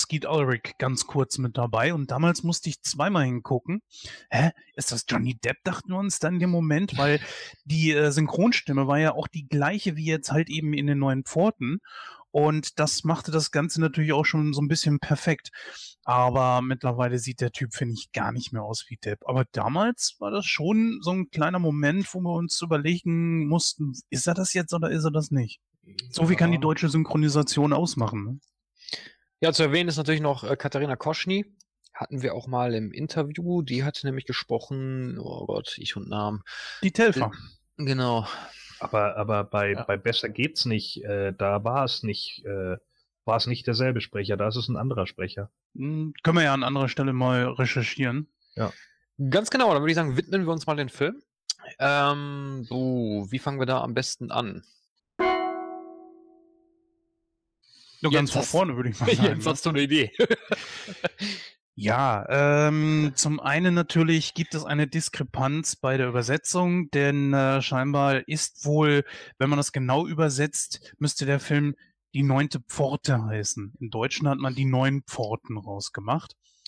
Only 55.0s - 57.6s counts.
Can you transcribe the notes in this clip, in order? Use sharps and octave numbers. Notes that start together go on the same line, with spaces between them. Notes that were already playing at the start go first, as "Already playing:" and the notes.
E4 F#4 F#5 C6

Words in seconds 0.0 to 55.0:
Skeet Ulrich ganz kurz mit dabei und damals musste ich zweimal hingucken. Hä? Ist das Johnny Depp, dachten wir uns dann in dem Moment, weil die äh, Synchronstimme war ja auch die gleiche wie jetzt halt eben in den neuen Pforten und das machte das Ganze natürlich auch schon so ein bisschen perfekt. Aber mittlerweile sieht der Typ, finde ich, gar nicht mehr aus wie Depp. Aber damals war das schon so ein kleiner Moment, wo wir uns überlegen mussten, ist er das jetzt oder ist er das nicht? So wie kann die deutsche Synchronisation ausmachen. Ne? Ja, zu erwähnen ist natürlich noch äh, Katharina Koschny. Hatten wir auch mal im Interview. Die hat nämlich gesprochen, oh Gott, ich und Namen. Die Telfer. Äh, genau. Aber, aber bei, ja. bei Besser geht's nicht. Äh, da war es nicht, äh, war es nicht derselbe Sprecher. Da ist es ein anderer Sprecher. Hm, können wir ja an anderer Stelle mal recherchieren. Ja. Ganz genau. Dann würde ich sagen, widmen wir uns mal den Film. Ähm, so, wie fangen wir da am besten an?